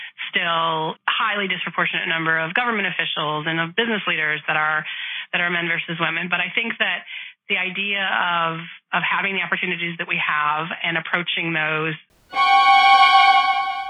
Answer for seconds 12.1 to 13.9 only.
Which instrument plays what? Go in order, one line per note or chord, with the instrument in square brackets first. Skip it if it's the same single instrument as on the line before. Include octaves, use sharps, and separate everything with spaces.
[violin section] F#5 G5 C#6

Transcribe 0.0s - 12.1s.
still highly disproportionate number of government officials and of business leaders that are that are men versus women. But I think that the idea of of having the opportunities that we have and approaching those